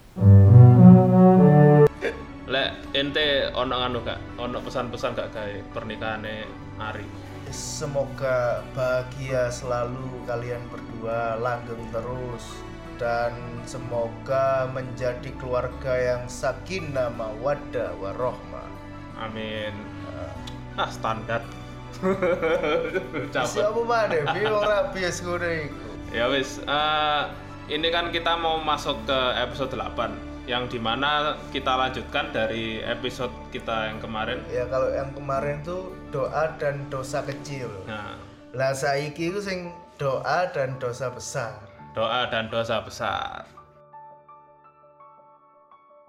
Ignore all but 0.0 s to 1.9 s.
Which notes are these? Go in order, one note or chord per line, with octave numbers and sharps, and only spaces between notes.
G2
B2
F#3
F#3
D3